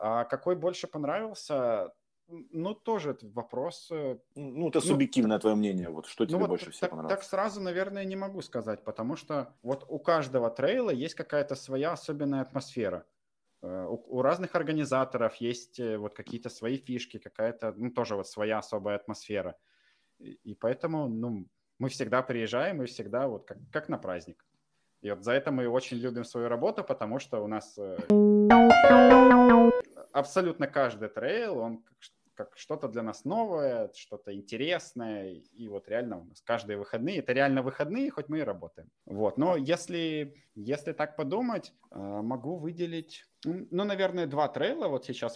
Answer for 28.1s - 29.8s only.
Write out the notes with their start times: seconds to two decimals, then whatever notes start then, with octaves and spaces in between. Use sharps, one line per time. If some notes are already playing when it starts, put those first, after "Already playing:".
Already playing: G#3
28.50 A#3 F#5
28.70 F5
28.84 C#5
28.90 B3 C5
29.10 C4 B4
29.31 B3
29.49 A#3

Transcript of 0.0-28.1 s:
А какой больше понравился? Ну, тоже вопрос... Э, ну, это ну, субъективное ну, твое мнение. Вот что тебе ну, больше вот всего так, понравилось? Так сразу, наверное, не могу сказать, потому что вот у каждого трейла есть какая-то своя особенная атмосфера. Э, у, у разных организаторов есть э, вот какие-то свои фишки, какая-то, ну, тоже вот своя особая атмосфера. И, поэтому, ну, мы всегда приезжаем и всегда вот как, как на праздник. И вот за это мы очень любим свою работу, потому что у нас